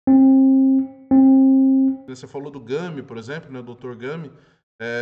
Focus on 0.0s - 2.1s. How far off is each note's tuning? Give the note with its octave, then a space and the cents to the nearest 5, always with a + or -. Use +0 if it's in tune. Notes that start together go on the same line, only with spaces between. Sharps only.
C4 +30
C4 +30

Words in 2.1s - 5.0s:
Né? Você falou do Gami, por exemplo, né? o Dr. Gami, é,